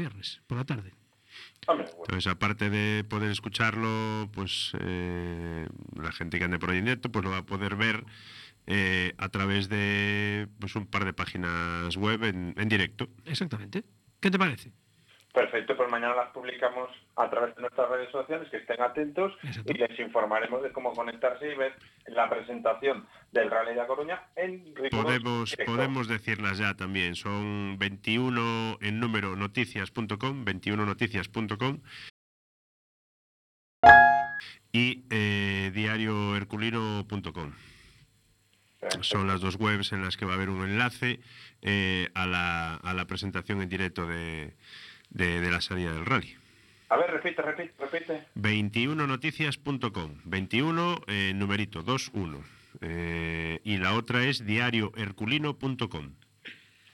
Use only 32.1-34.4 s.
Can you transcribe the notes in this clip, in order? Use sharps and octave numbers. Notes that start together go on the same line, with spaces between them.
F5 G#5 G#6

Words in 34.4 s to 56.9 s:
y eh, diarioherculino.com. Son las dos webs en las que va a haber un enlace eh, a, la, a la presentación en directo de, de- de la salida del rally. A ver, repite, repite, repite. 21noticias.com, 21 eh, numerito 21. Eh, y la otra es diarioherculino.com.